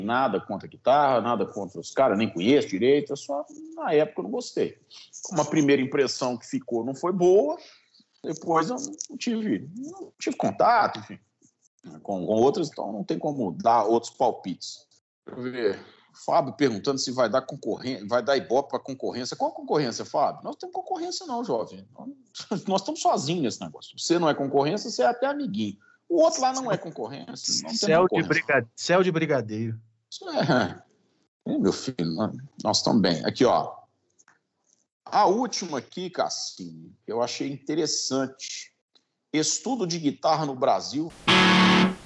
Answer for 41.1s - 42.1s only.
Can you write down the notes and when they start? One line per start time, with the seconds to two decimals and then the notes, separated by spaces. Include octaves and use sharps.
41.29 A2 F#3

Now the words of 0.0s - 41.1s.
nada contra a guitarra, nada contra os caras, nem conheço direito, só na época eu não gostei. Uma primeira impressão que ficou não foi boa, depois eu não tive, não tive contato, enfim, com, com outras, então não tem como dar outros palpites. Deixa eu ver. Fábio perguntando se vai dar concorrência, vai dar ibope para concorrência. Qual concorrência, Fábio? Nós não temos concorrência, não, jovem. Nós estamos sozinhos nesse negócio. Você não é concorrência, você é até amiguinho. O outro lá não é concorrência. Não céu, concorrência. De. Céu de brigadeiro. É. meu filho, nós estamos bem. Aqui, ó. A última aqui, Cassini, que eu achei interessante. Estudo de guitarra no Brasil